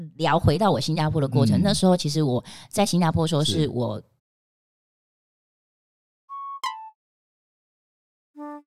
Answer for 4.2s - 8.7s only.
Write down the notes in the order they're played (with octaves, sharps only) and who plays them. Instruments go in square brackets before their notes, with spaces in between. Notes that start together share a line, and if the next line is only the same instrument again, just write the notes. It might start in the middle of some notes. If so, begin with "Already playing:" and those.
[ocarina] C#6
[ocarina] A5 [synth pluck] B5 C6
[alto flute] D4